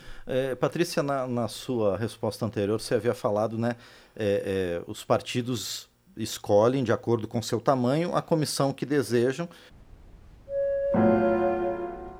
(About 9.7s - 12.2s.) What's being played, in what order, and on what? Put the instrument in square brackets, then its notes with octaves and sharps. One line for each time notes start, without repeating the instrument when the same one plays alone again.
[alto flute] C#5
[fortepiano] B1 A2 [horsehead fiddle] F4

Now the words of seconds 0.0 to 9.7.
É, Patrícia, na, na, sua resposta anterior, você havia falado, né, é os partidos escolhem, de acordo com seu tamanho, a comissão que desejam,